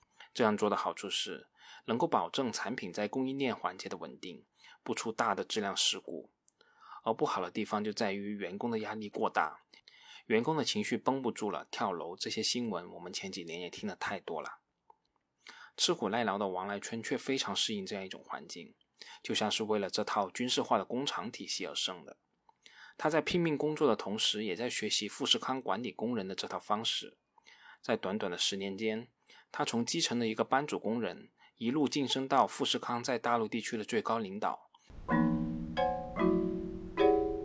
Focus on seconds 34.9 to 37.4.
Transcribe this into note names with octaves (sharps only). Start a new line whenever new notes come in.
E3 F3 A#3 B3 D#4
C5 C#5 F#5 G#5 C6
F3 F#3 A3 E4 F#4
E4 G4 G#4 C#5 D5 F#5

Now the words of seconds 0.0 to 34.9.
这样做的好处是能够保证产品在供应链环节的稳定，不出大的质量事故；而不好的地方就在于员工的压力过大，员工的情绪绷不住了，跳楼这些新闻我们前几年也听得太多了。吃苦耐劳的王来春却非常适应这样一种环境，就像是为了这套军事化的工厂体系而生的。他在拼命工作的同时，也在学习富士康管理工人的这套方式。在短短的十年间，他从基层的一个班组工人，一路晋升到富士康在大陆地区的最高领导，